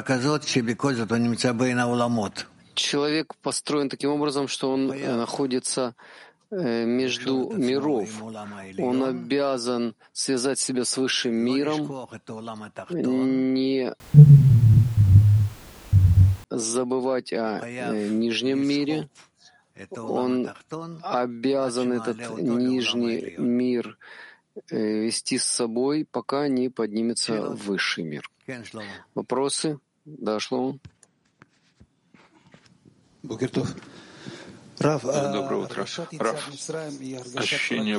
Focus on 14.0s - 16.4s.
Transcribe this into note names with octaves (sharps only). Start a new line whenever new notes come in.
D3
C#3
C3
A#2
A2
A#2
G#2
G2
G#2
G2
F2
F#2